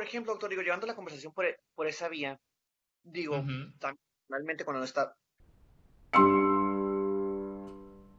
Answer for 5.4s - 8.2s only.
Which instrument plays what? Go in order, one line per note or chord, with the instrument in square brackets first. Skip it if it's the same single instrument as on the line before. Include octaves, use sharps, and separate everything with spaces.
[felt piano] G2 C6 E6 C#7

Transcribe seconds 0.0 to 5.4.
ejemplo, doctor, digo, llevando la conversación por, esa vía, digo, también, realmente cuando está